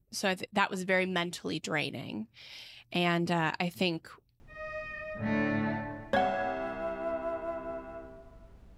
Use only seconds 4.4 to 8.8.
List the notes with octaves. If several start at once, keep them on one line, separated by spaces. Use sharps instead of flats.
D#5
A2 D3 A3
C2 E4 C#5 F#5 G#6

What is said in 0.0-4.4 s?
So th- that was very mentally draining. And uh, I think